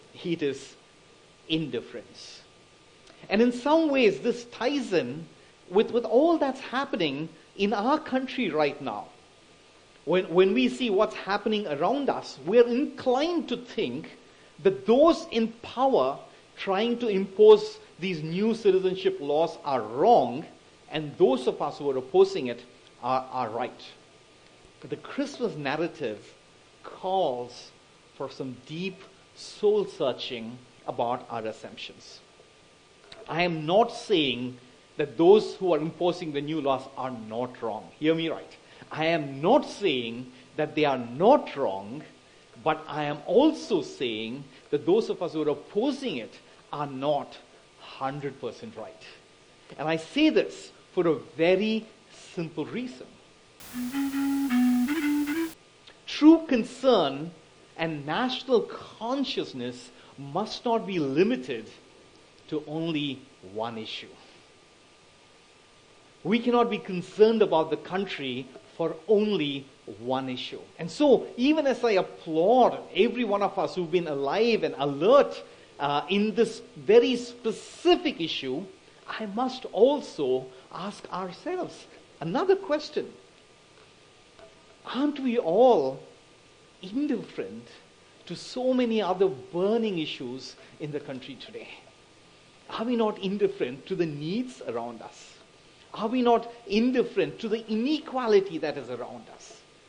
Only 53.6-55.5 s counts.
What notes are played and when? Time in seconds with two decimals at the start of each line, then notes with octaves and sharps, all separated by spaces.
53.73 B3
53.92 C#4
54.12 C#4
54.50 B3
54.88 D4
54.95 E4
55.01 D4
55.27 D4
55.35 E4